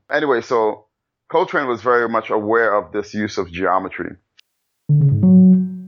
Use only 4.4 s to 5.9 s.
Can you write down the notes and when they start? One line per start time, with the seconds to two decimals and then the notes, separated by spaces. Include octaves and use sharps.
4.89 D3
5.01 C#3
5.12 G#2
5.23 F#3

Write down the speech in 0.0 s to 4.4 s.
Anyway, so Coltrane was very much aware of this use of geometry.